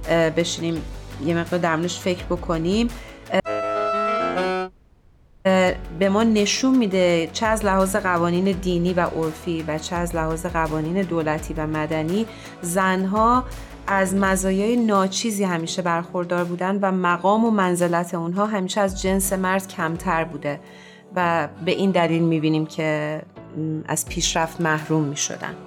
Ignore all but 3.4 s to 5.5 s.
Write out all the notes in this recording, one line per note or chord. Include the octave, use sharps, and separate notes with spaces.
G#2 E5
G#2
G#3
G#3
A#3
F2
F#3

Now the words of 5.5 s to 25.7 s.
به ما نشون میده چه از لحاظ قوانین دینی و عرفی و چه از لحاظ قوانین دولتی و مدنی زنها از مزایای ناچیزی همیشه برخوردار بودن و مقام و منزلت اونها همیشه از جنس مرد کمتر بوده و به این دلیل می‌بینیم که از پیشرفت محروم می‌شدن.